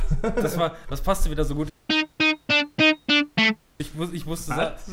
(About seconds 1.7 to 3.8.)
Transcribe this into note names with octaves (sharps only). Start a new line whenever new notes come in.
D#4
D#4
D4
D#4
D4
A3